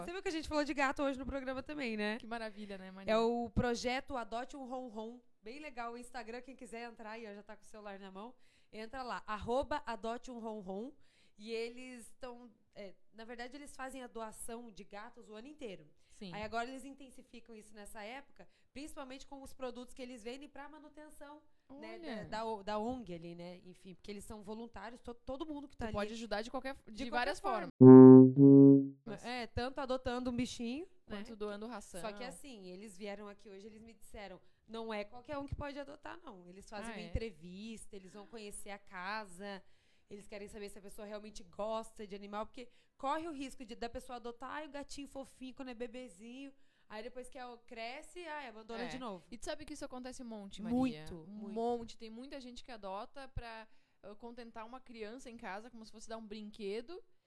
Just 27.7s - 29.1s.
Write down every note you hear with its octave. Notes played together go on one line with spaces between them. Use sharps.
C3
C#3